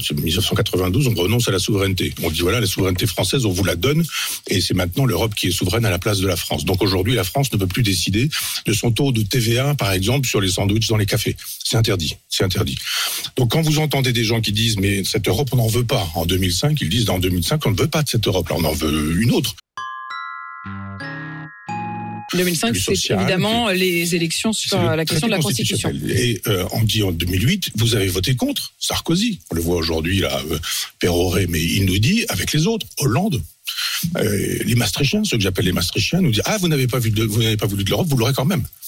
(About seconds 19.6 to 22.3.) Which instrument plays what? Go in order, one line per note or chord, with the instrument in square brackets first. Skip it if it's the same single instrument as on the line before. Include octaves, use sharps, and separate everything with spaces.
[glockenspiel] C6 D6 G#6
E6 F6 B6
[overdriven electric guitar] G2
[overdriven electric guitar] D#3 C#4 [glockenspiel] G#6 A#6
[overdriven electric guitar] A2 F3 [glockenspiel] G#5 D#7